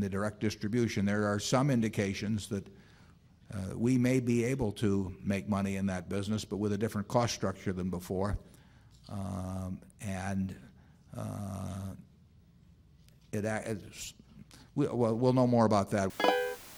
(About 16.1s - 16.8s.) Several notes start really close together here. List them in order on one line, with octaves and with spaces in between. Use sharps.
G#4 B4 G5